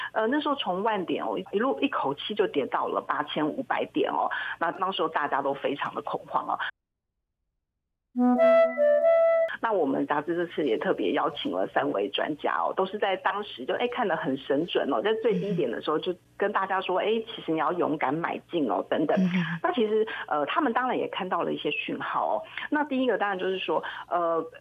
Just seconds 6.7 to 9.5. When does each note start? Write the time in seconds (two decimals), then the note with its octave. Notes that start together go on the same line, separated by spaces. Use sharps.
8.16 B3
8.37 E5
8.78 D5
9.02 E5